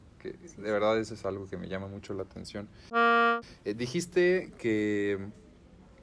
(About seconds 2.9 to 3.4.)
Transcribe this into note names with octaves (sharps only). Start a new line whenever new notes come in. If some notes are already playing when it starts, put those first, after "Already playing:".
A#3